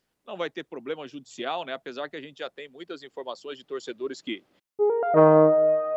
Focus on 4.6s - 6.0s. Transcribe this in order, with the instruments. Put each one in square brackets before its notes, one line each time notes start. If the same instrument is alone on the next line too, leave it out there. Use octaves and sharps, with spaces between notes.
[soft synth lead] G#4
A#4
F5
[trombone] D#3 [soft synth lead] D#5